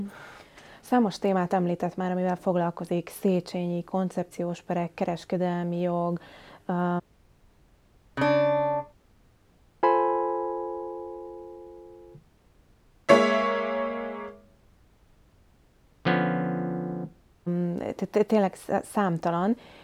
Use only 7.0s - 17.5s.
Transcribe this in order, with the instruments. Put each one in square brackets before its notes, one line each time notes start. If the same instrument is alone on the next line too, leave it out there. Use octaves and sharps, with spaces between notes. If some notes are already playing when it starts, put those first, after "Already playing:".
[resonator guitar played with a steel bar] C#3 D4
[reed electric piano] F4 A4 C5 G#5 B5
[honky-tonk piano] G#3 A#3 C#5 E5
[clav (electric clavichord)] D3 F3 B3 C#4